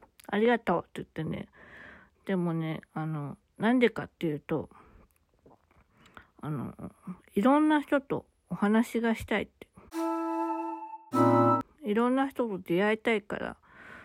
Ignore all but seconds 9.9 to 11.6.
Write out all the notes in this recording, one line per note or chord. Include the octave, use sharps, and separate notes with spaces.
E4 A5
A#2 C4 C#4 D#4 B5 E6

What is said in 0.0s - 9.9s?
ありがとうって言ってね。でもね、あの、なんでかっていうと、あの、いろんな人とお話がしたいって、